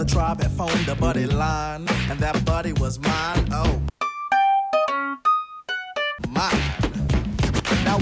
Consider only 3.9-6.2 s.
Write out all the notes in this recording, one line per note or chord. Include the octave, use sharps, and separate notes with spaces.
D6
G5
D#5
C#4
D#6
F#5
D5